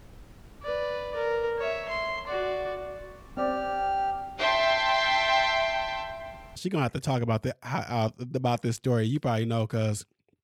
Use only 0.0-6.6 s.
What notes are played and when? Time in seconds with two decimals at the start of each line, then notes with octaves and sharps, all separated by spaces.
0.62 B4 D5
1.15 A#4
1.58 C#5 E5
1.89 C6
2.27 F#4 D5
3.37 C4 G4 D5 F6
4.40 E5 G5 A5 C6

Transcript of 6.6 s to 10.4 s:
She gonna have to talk about that uh, about this story. You probably know because